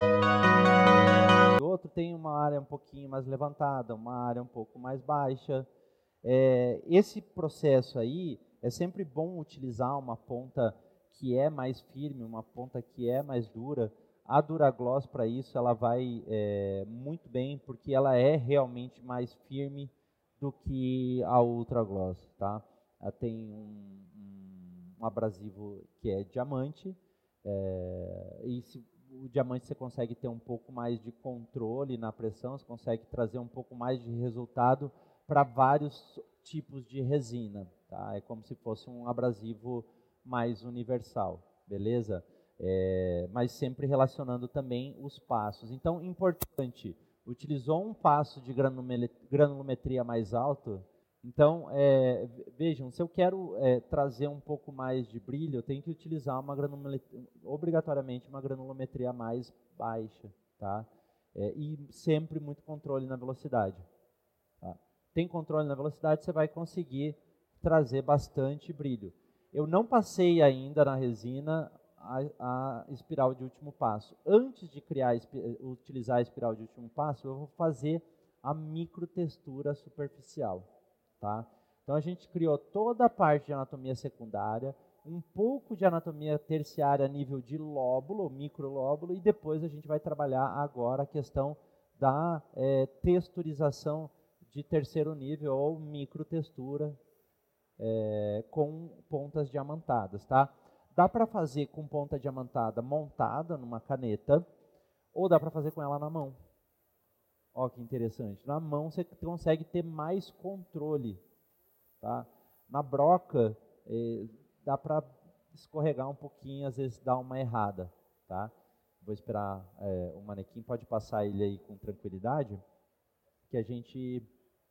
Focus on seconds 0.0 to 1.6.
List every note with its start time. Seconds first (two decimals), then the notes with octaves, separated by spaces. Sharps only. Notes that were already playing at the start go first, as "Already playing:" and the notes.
0.01 G#2 B4 D#5
0.22 C#5 F#5
0.43 F#3 B4 D#5
0.64 C#5 F#5
0.85 G#2 B4 D#5
1.07 C#5 F#5
1.29 F#3 B4 D#5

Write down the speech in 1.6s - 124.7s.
outro tem uma área um pouquinho mais levantada, uma área um pouco mais baixa. É, esse processo aí é sempre bom utilizar uma ponta que é mais firme, uma ponta que é mais dura. A Duragloss para isso ela vai é, muito bem porque ela é realmente mais firme do que a Ultra Gloss, tá? Tem um, um, um abrasivo que é diamante é, e se, o diamante você consegue ter um pouco mais de controle na pressão, você consegue trazer um pouco mais de resultado para vários tipos de resina. Tá? É como se fosse um abrasivo mais universal, beleza? É, mas sempre relacionando também os passos. Então, importante, utilizou um passo de granulometria mais alto, então, é, vejam, se eu quero é, trazer um pouco mais de brilho, eu tenho que utilizar uma obrigatoriamente uma granulometria mais baixa, tá? É, e sempre muito controle na velocidade. Tá? Tem controle na velocidade, você vai conseguir trazer bastante brilho. Eu não passei ainda na resina a, a espiral de último passo. Antes de criar, utilizar a espiral de último passo, eu vou fazer a microtextura superficial. Tá? Então a gente criou toda a parte de anatomia secundária, um pouco de anatomia terciária a nível de lóbulo, microlóbulo, e depois a gente vai trabalhar agora a questão da é, texturização de terceiro nível ou microtextura é, com pontas diamantadas. Tá? Dá para fazer com ponta diamantada montada numa caneta, ou dá para fazer com ela na mão. Olha que interessante. Na mão você consegue ter mais controle. Tá? Na broca, eh, dá para escorregar um pouquinho, às vezes dá uma errada. Tá? Vou esperar eh, o manequim, pode passar ele aí com tranquilidade, que a gente